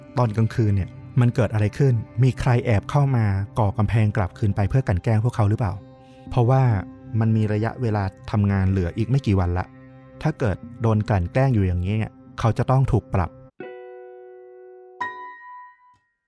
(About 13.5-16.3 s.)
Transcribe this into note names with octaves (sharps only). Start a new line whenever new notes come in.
F#4 B4
B5 A#6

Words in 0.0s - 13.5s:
ตอนกลางคืนเนี่ยมันเกิดอะไรขึ้น มีใครแอบเข้ามาก่อกำแพงกลับคืนไปเพื่อกันแกล้งพวกเขาหรือเปล่าเพราะว่ามันมีระยะเวลาทำงานเหลืออีกไม่กี่วันละถ้าเกิดโดนกลั่นแกล้งอยู่อย่างนี้เนี่ยเขาจะต้องถูกปรับ